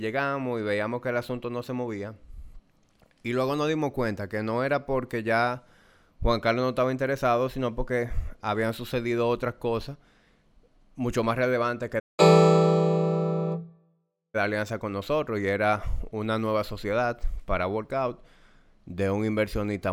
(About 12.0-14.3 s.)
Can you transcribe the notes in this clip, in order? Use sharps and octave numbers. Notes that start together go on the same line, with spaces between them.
E3 G3 A4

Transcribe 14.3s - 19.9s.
la alianza con nosotros y era una nueva sociedad para Workout de un inversionista